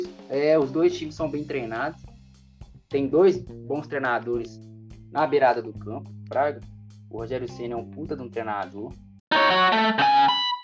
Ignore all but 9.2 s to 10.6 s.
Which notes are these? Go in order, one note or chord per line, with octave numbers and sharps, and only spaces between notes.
D#4 C#5
F#4 C#5
A3
C#3 G#5
B5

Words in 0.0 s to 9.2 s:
dois, é, os dois times são bem treinados. Tem dois bons treinadores na beirada do campo, Praga. O Rogério Senna é um puta de um treinador.